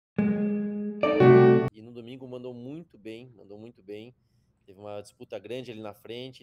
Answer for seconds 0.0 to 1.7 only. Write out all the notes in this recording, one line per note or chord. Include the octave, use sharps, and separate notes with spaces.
G#3
D#4 A4 D5
C3 G3 A3 F#4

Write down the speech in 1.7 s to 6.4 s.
E no domingo mandou muito bem, mandou muito bem. Teve uma disputa grande ali na frente.